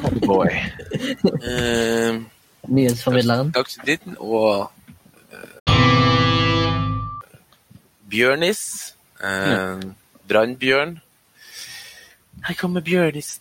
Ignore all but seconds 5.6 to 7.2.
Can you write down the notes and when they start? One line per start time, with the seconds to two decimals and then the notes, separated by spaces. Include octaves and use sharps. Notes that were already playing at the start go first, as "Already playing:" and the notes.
5.68 G#1 B2 E3 B3 C4 D6